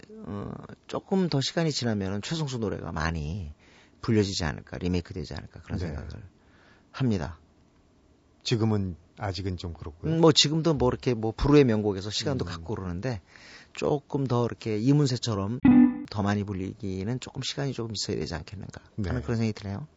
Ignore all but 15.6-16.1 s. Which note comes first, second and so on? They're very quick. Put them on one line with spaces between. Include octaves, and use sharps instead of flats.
C#4 B3 D4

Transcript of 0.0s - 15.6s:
어, 조금 더 시간이 지나면은 최성수 노래가 많이 불려지지 않을까 리메이크 되지 않을까 그런 네. 생각을 합니다. 지금은 아직은 좀 그렇고요. 음, 뭐 지금도 뭐 이렇게 뭐 불후의 명곡에서 시간도 음. 갖고 그러는데 조금 더 이렇게 이문세처럼